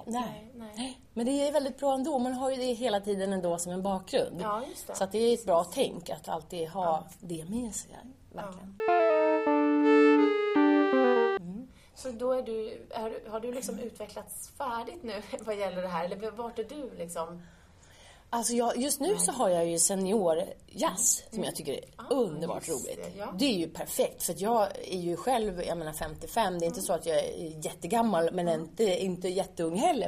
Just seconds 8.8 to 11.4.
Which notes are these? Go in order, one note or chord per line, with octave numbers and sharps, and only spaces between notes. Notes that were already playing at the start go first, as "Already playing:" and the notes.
Already playing: A4
F4
E4
D#4
D4
A4
G#4
D4 G4
C4
B3
A#3